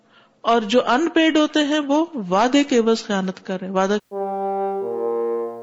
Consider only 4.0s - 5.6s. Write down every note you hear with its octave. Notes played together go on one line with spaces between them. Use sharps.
G3
A#2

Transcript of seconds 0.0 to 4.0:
اور جو ان پیڈ ہوتے ہیں وہ وعدے کے عوض خیانت کر رہے ہیں، وعدہ